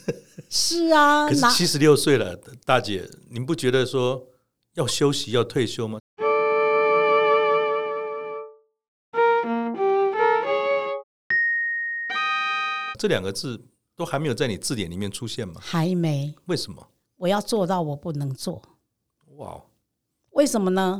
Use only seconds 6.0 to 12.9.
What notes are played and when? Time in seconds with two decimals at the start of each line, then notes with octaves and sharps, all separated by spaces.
6.20 A4 D5
9.15 A#4
9.46 A#3
9.77 G4
10.16 A4 A#4
10.46 G#4 C#5
11.30 A#6
12.10 G5 D#6